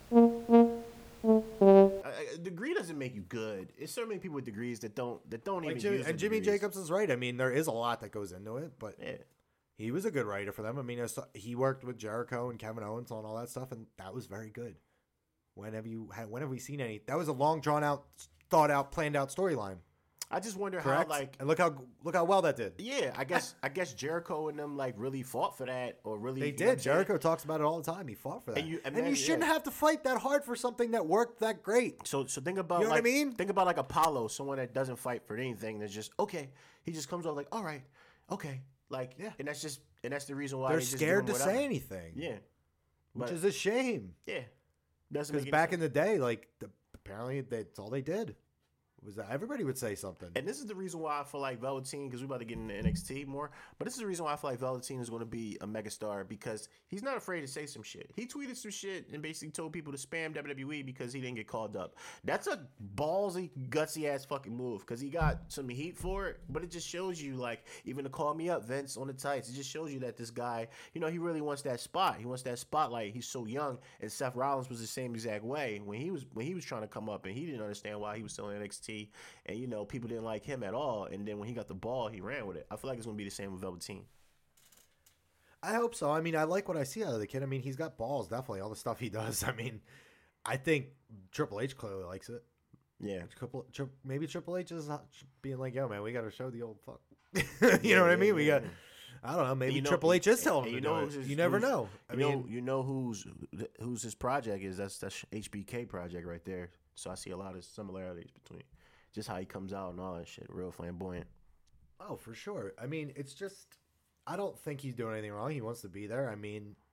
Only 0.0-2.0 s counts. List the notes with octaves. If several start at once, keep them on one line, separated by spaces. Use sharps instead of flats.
A#3
A#3
A3
G3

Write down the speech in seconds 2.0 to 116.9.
A degree doesn't make you good. It's so many people with degrees that don't that don't Like even Jimmy, and Jimmy degrees. Jacobs is right. I mean, there is a lot that goes into it, but Yeah. he was a good writer for them. I mean, he worked with Jericho and Kevin Owens on all that stuff, and that was very good. When have you had? When have we seen any? That was a long, drawn out, thought out, planned out storyline. I just wonder Correct. how like and look how look how well that did. yeah. I guess I guess Jericho and them like really fought for that or really They you know what I'm did. Jericho talks about it all the time. He fought for that. And you and you shouldn't yeah. have to fight that hard for something that worked that great. So so think about You know what I mean? think about like Apollo, someone that doesn't fight for anything. That's just okay. He just comes off like all right, okay, like Yeah. and that's just and that's the reason why They're they scared to say anything, Yeah, which is a shame. yeah. Because back sense. in the day, like the, apparently that's all they did was that everybody would say something. And this is the reason why I feel like Velveteen, because we're about to get into NXT more, but this is the reason why I feel like Velveteen is going to be a megastar because he's not afraid to say some shit. He tweeted some shit and basically told people to spam WWE because he didn't get called up. That's a ballsy, gutsy ass fucking move because he got some heat for it, but it just shows you, like, even to call me up, Vince, on the tights, it just shows you that this guy, you know, he really wants that spot. He wants that spotlight. He's so young, and Seth Rollins was the same exact way when he was when he was trying to come up and he didn't understand why he was still in NXT, and you know, people didn't like him at all. And then when he got the ball, he ran with it. I feel like it's gonna be the same with Velveteen. I hope so. I mean, I like what I see out of the kid. I mean, he's got balls, definitely. All the stuff he does. I mean, I think Triple H clearly likes it. Yeah, Triple, tri- maybe Triple H is being like, "Yo, man, we got to show the old fuck." you know what I mean? We got. I don't know. Maybe You know- Triple H is telling him you know his- You never know. I you mean, know, you know who's who's his project is. That's that's HBK project right there. So I see a lot of similarities between just how he comes out and all that shit. Real flamboyant. Oh, for sure. I mean, it's just I don't think he's doing anything wrong. He wants to be there. I mean,